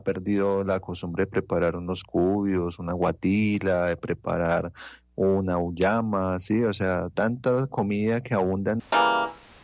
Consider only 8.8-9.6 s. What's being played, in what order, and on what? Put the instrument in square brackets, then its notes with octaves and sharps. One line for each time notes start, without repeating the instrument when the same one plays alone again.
[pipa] C#3 E3 G3 A#3